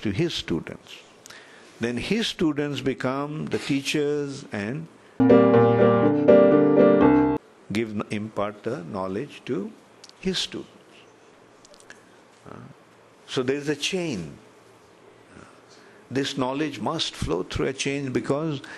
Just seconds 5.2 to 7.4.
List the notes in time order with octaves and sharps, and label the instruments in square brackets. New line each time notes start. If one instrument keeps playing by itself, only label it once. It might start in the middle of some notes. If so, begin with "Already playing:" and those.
Already playing: [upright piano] A#2 [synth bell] C4
[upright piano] G3 A#3
A#2
G3 A#3
D3
G3 A#3 D4
D3
G3 A#3 D4
[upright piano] C2 [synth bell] D4